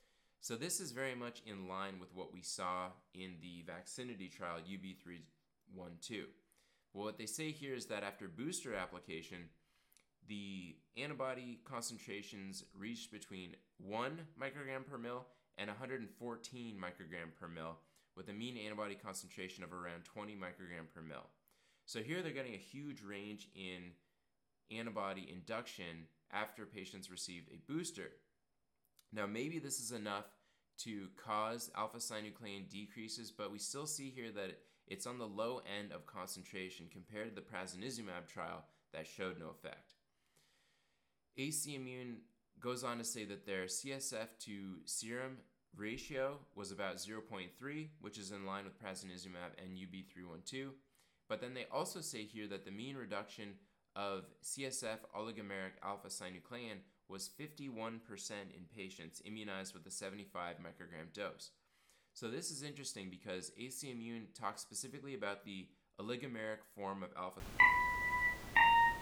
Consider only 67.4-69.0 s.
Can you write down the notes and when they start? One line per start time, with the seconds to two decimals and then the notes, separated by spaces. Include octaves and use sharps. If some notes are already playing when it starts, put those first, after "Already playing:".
67.60 B5
68.56 A#5